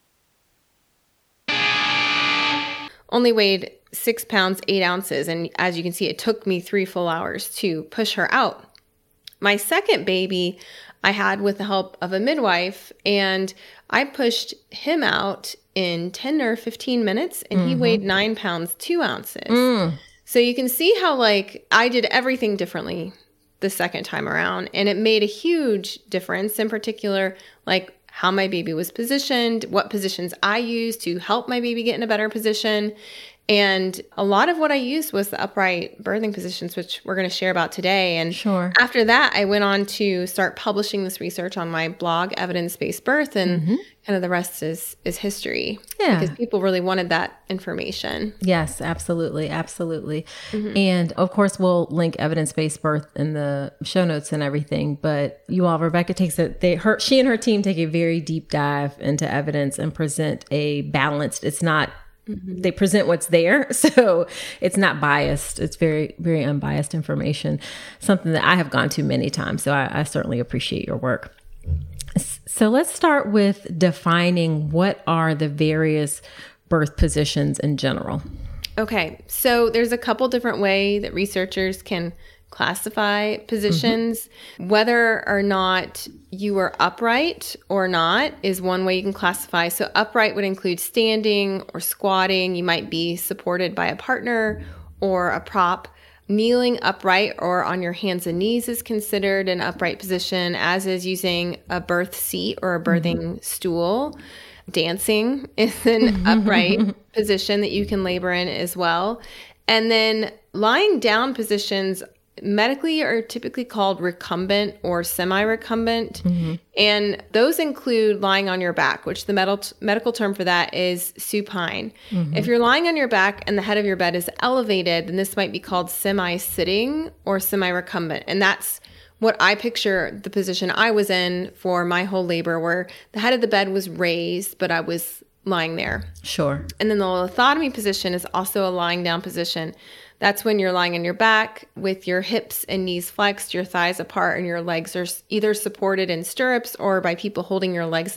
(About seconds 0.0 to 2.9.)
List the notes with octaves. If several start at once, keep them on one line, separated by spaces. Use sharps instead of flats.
D4 G#4